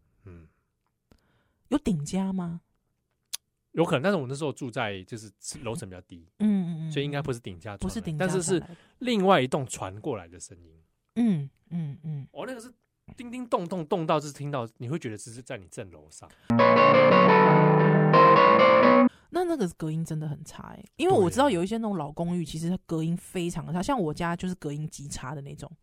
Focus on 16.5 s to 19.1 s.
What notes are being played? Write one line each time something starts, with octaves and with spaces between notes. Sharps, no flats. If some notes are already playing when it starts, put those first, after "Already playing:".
Already playing: A#2
B4 C#5
D3 B4 C#5
C5 D5
F#3 B4 C#5
A4 B4
D#3
G3
E3 A#4 C5
B4 C#5
A2
C5 D5
B3 B4 C#5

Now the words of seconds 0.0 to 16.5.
嗯，有顶家吗？有可能，但是我那时候住在就是楼层比较低，嗯嗯嗯，所以应该不是顶加，不是顶加，但是是另外一栋传过来的声音，嗯嗯嗯，哦，那个是。叮叮咚咚咚到，是听到你会觉得只是在你正楼上。